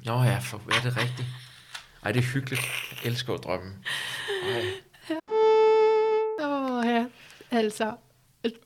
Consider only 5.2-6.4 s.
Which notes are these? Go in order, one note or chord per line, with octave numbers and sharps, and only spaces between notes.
A4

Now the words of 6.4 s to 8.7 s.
Åh, ja, altså,